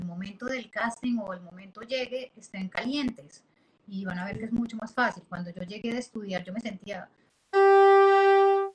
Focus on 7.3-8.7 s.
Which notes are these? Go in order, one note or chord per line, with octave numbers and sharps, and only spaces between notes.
G4